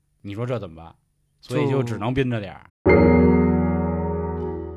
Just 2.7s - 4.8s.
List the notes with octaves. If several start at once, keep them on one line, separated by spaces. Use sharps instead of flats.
E2 F#3 G#4 A#4 C7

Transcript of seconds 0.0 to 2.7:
你说这怎么办？所以就只能憋着点儿。